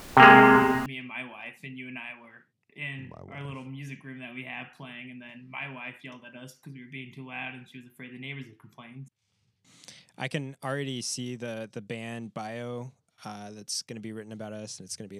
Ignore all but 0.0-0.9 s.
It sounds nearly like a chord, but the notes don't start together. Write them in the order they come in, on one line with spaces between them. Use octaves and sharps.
C3 A#3 G#3